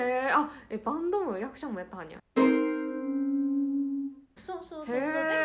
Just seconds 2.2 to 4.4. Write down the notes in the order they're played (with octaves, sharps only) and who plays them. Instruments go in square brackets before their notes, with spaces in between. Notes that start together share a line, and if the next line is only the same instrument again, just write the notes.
[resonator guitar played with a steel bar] C4 A#4 C5 [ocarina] D#4
[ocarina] C#4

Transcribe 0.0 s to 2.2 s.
へえあえバンドも役者もやったはんや。